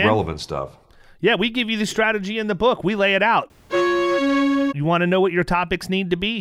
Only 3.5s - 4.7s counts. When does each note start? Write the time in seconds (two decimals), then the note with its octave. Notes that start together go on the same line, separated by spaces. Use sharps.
3.71 F4 C#5
4.19 C#4